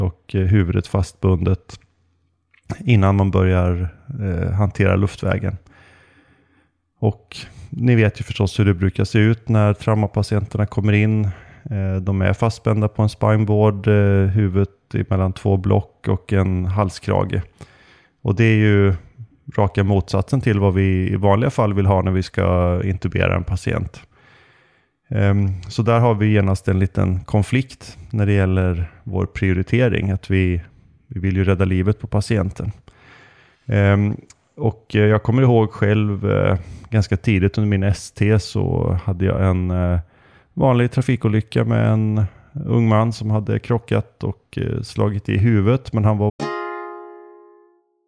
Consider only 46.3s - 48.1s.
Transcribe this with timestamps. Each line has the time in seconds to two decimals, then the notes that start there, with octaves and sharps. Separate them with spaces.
46.40 F4 G#4 D#5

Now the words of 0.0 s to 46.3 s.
och eh, huvudet fastbundet innan man börjar eh, hantera luftvägen. Och ni vet ju förstås hur det brukar se ut när traumapatienterna kommer in. Eh, de är fastspända på en spineboard, eh, huvudet mellan två block och en halskrage. Och det är ju raka motsatsen till vad vi i vanliga fall vill ha när vi ska intubera en patient. Ehm, så där har vi genast en liten konflikt när det gäller vår prioritering. Att vi, vi vill ju rädda livet på patienten. Ehm, och eh, jag kommer ihåg själv eh, ganska tidigt under min ST så hade jag en eh, vanlig trafikolycka med en ung man som hade krockat och slagit i huvudet. Men han var